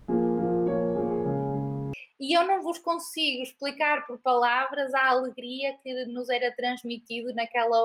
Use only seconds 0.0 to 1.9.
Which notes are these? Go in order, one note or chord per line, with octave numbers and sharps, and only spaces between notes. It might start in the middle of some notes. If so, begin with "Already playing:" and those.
A#2 F3 A#3 G#4
A#2 F3 A#3
A#2 F3 A#3 C#5
A#2 F3 A#3 G#4
G#4
C#3 G#3 G#4
C#3 G#3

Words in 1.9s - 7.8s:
e eu não vos consigo explicar por palavras a alegria que nos era transmitido naquela